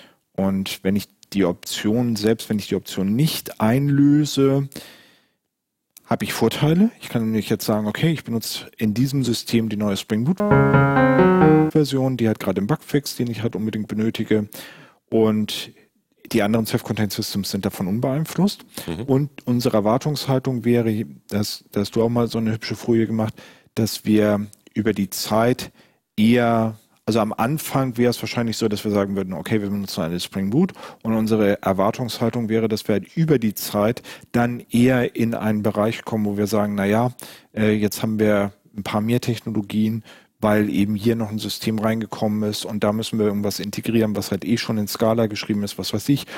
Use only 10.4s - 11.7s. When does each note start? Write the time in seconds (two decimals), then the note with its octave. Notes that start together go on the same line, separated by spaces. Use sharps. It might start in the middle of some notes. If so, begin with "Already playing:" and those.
Already playing: G#3
10.51 C#3
10.74 C#3
10.96 C4
11.19 F#3
11.41 D#3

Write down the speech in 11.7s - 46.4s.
Version, die hat gerade den Bugfix, den ich halt unbedingt benötige. Und die anderen Self-Contained Systems sind davon unbeeinflusst. Und unsere Erwartungshaltung wäre, dass, dass du auch mal so eine hübsche Folie gemacht, dass wir über die Zeit eher also am Anfang wäre es wahrscheinlich so, dass wir sagen würden, okay, wir benutzen eine Spring Boot und unsere Erwartungshaltung wäre, dass wir halt über die Zeit dann eher in einen Bereich kommen, wo wir sagen, na ja, äh, jetzt haben wir ein paar mehr Technologien, weil eben hier noch ein System reingekommen ist und da müssen wir irgendwas integrieren, was halt eh schon in Scala geschrieben ist, was weiß ich.